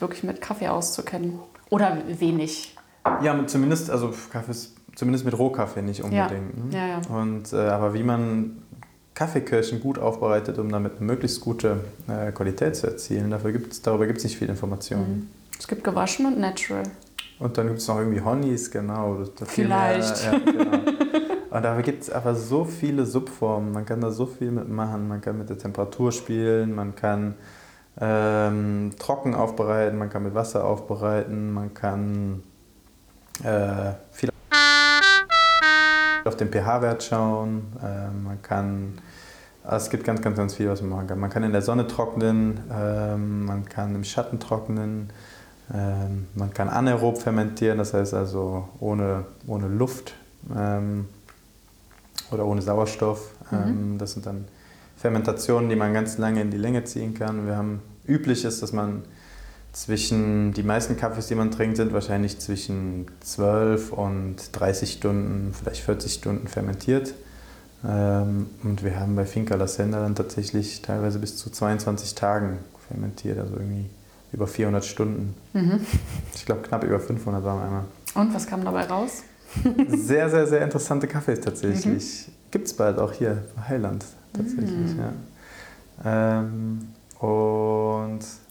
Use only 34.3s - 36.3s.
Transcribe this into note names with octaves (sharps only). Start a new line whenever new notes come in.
D4
G4
E5
D#4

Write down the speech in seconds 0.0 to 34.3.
wirklich mit Kaffee auszukennen. Oder wenig. Ja, zumindest, also Kaffee ist, zumindest mit Rohkaffee nicht unbedingt. Ja. Ne? Ja, ja. Und, äh, aber wie man Kaffeekirschen gut aufbereitet, um damit eine möglichst gute äh, Qualität zu erzielen. Dafür gibt's, darüber gibt es nicht viel Informationen. Mhm. Es gibt gewaschen und natural. Und dann gibt es noch irgendwie Honeys, genau. Vielleicht. Mehr, ja, genau. und dafür gibt es aber so viele Subformen. Man kann da so viel mitmachen. Man kann mit der Temperatur spielen, man kann ähm, trocken aufbereiten, man kann mit Wasser aufbereiten, man kann äh, viel